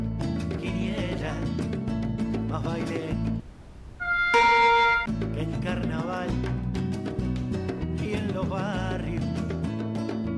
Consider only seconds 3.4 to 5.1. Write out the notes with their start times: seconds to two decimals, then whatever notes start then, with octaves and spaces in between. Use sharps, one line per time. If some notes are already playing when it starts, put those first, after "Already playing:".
4.01 F5
4.34 A#4